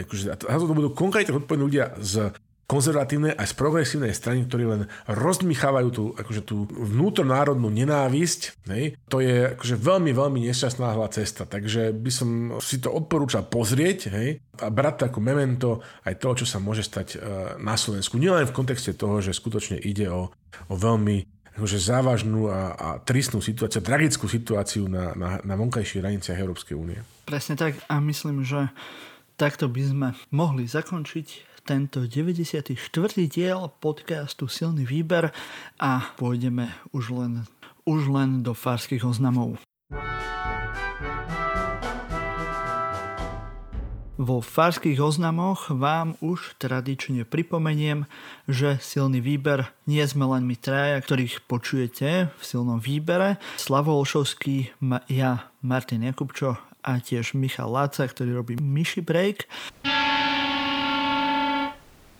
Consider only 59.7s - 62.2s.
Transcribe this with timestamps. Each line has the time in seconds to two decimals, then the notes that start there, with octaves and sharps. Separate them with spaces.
59.85 C#4 D4